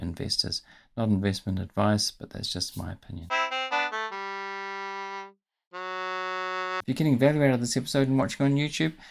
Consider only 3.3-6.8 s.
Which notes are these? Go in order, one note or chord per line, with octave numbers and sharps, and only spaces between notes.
C4 E4
C4
B3 D4
A3
G3
F#3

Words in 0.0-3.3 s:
investors. Not investment advice, but that's just my opinion.